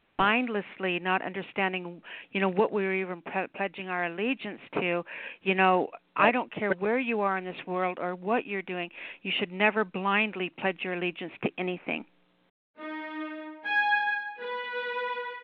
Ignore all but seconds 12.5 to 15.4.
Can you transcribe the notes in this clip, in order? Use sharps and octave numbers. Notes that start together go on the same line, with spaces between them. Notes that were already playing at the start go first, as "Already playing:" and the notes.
D#4
G#5
B4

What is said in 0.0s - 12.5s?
mindlessly not understanding you know what we were even pre- pledging our allegiance to you know I don't care where you are in this world or what you're doing. You should never blindly pledge your allegiance to anything.